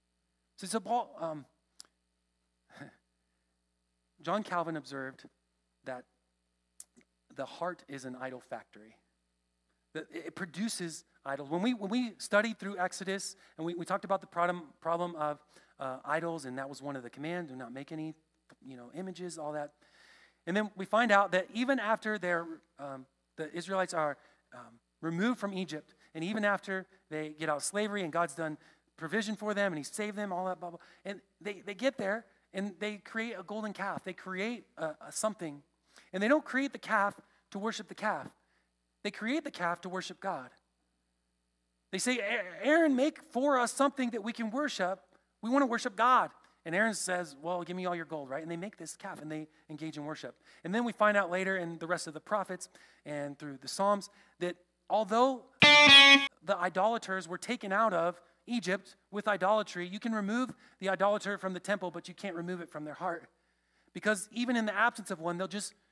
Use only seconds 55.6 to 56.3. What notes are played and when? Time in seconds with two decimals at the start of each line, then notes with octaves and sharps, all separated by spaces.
55.63 D4
55.89 C#4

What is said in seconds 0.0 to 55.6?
So, so Paul, um, John Calvin observed that the heart is an idol factory. That It produces idols. When we, when we studied through Exodus and we, we talked about the problem, problem of uh, idols, and that was one of the commands do not make any you know, images, all that. And then we find out that even after they're, um, the Israelites are um, removed from Egypt, and even after they get out of slavery and God's done provision for them and He saved them, all that, blah, blah, and they, they get there and they create a golden calf. They create a, a something. And they don't create the calf to worship the calf, they create the calf to worship God. They say, Aaron, make for us something that we can worship. We want to worship God. And Aaron says, Well, give me all your gold, right? And they make this calf and they engage in worship. And then we find out later in the rest of the prophets and through the Psalms that although